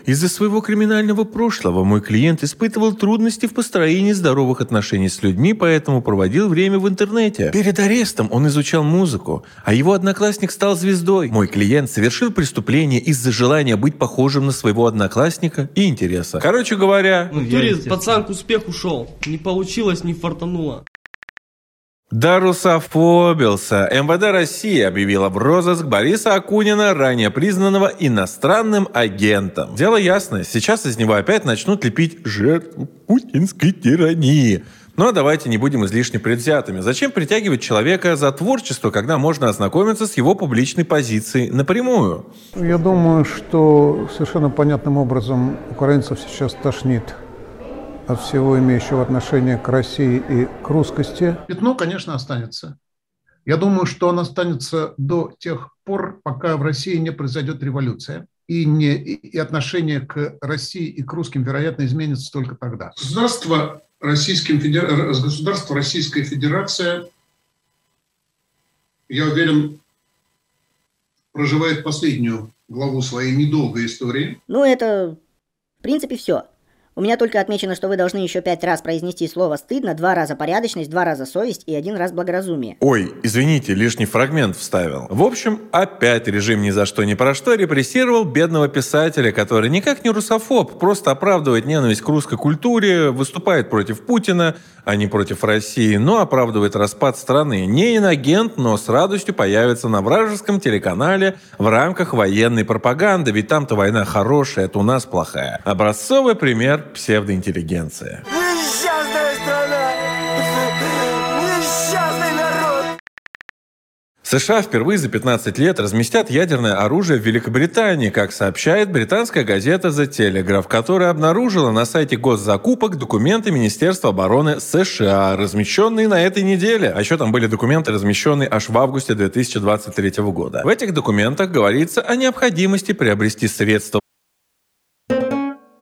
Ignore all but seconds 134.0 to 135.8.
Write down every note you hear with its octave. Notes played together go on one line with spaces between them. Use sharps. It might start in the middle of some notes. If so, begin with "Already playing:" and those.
C4
C4
C#4